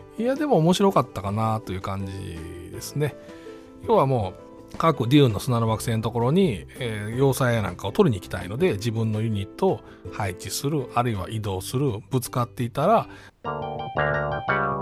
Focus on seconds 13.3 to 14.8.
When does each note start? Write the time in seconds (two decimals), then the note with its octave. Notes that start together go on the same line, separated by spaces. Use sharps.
13.45 D2 D3 A#3 A#5
13.62 G5
13.79 G5
13.96 D2 D3 A#3 A#5
14.14 A#5
14.32 G5
14.48 C#2 C#3 G3 F#5